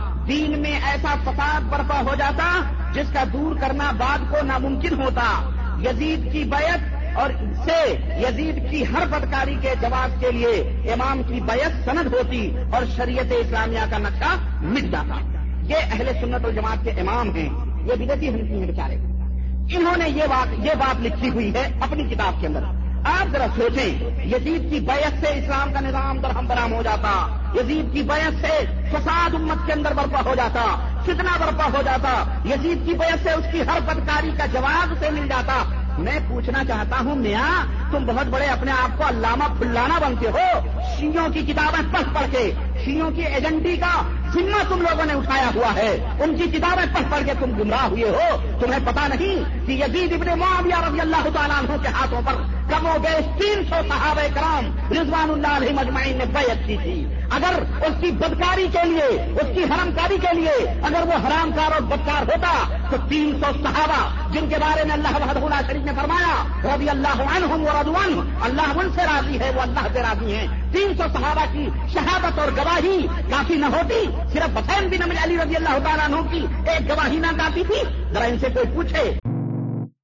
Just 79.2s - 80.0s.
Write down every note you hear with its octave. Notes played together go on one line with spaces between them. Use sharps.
A#2 C#3 E3